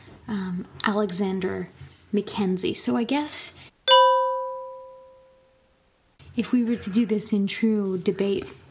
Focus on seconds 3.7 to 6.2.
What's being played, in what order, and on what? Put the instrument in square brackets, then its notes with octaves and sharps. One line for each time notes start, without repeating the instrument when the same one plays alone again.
[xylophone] C5 B5